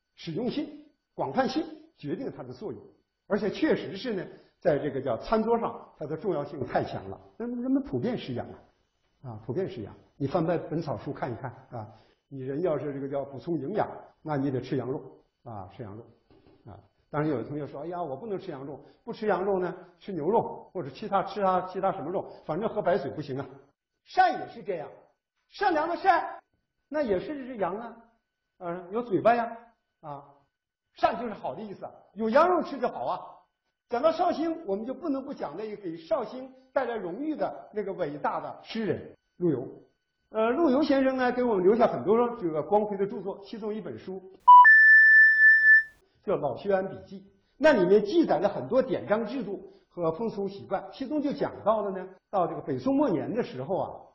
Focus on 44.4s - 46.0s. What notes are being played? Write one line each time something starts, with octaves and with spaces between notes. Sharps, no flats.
B5
A6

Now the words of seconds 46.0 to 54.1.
叫《老薛安笔记》，那里面记载了很多典章制度和风俗习惯，其中就讲到了呢，到这个北宋末年的时候啊，